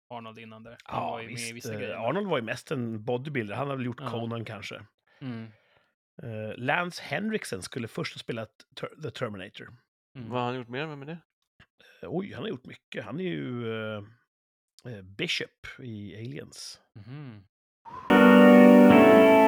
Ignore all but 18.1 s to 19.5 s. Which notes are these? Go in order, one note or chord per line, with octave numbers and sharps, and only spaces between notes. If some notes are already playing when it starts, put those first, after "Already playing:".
Already playing: G3 B3 D4 F#4 A#4
A3 C#4 E4 A4